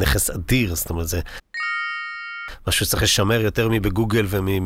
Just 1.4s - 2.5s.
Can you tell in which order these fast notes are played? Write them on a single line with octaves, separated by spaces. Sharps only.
A#6 C#7 D#6 F6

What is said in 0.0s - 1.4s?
נכס אדיר, זאת אומרת, זה